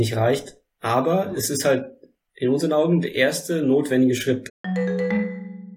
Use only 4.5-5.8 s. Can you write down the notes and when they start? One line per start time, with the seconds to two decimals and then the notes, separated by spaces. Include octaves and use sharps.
4.64 F#3
4.76 B4
4.87 G#4
4.99 B4
5.11 G#3